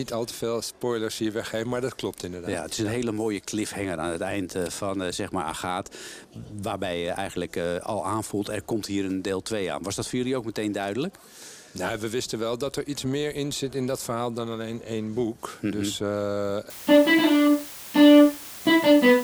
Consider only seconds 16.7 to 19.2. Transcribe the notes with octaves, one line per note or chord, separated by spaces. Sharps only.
D4
E4
E4
D4
D4
E4
D4
B3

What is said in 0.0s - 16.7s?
niet al te veel spoilers hier weggeven, maar dat klopt inderdaad. Ja, het is een hele mooie cliffhanger aan het eind eh, van zeg maar Agathe. Waarbij je eigenlijk al aanvoelt, er komt hier een deel 2 aan. Was dat voor jullie ook meteen duidelijk? Nou, we wisten wel dat er iets meer in zit in dat verhaal dan alleen één boek. Mhm. Dus eh,